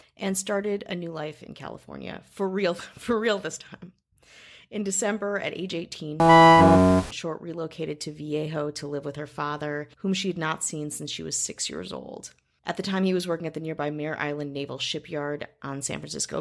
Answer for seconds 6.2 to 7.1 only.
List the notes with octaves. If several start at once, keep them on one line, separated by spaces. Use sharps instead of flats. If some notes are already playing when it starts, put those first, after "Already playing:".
Already playing: E3
B5
F#2